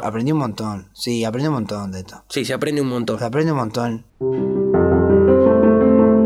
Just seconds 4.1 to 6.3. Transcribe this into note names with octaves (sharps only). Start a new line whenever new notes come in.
C3
G3
G3
F2
F2
G3
C4
A3
A3
C4
A3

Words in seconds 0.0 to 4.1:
Aprendí un montón. Sí, aprendí un montón de esto. Sí, se aprende un montón. Se aprende un montón.